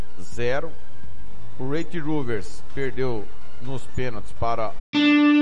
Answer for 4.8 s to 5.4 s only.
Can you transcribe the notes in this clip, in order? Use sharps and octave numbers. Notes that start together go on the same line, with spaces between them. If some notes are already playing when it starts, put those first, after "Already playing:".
D4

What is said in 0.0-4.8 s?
0. O Rate Rovers perdeu nos pênaltis para